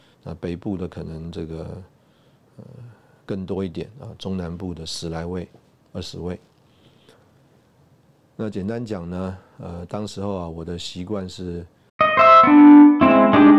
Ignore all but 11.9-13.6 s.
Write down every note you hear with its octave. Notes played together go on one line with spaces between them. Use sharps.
D#5
C5 E5 E6
B3 D4
G#3 C4 E4
G#3 D4 D#4 G4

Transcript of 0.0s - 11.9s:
那北部的可能这个呃更多一点啊，中南部的十来位、二十位。那简单讲呢，呃，当时候啊，我的习惯是